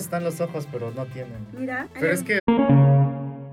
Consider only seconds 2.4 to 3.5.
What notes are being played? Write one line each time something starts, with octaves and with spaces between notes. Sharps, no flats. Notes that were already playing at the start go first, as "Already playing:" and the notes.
A#3
C#4
C#3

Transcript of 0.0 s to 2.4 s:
están los ojos, pero no tienen. Mira. Pero es que,